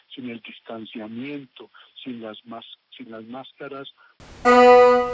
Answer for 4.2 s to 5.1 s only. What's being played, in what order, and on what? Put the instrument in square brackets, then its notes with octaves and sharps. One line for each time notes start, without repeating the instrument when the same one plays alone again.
[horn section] B3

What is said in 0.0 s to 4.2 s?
sin el distanciamiento, sin las, sin las máscaras